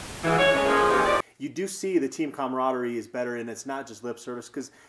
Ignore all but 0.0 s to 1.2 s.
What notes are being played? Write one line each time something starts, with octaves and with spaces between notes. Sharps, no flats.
G#2 E3
C#5
E3 G#3 A3 C#4
C#3 F3 A#3 G#4
D#2 C3 E3 G4 D#5
F3 D4 D5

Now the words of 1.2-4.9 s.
You do see the team camaraderie is better, and it's not just lip service because